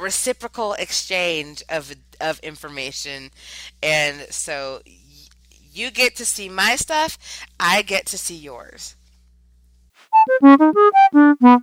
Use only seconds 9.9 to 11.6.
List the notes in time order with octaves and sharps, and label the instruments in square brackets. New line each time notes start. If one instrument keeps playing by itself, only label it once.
[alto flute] A5
C5
C#4
D#4
G#4
G5
D4
B3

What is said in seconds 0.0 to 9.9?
reciprocal exchange of of information, and so you get to see my stuff, I get to see yours.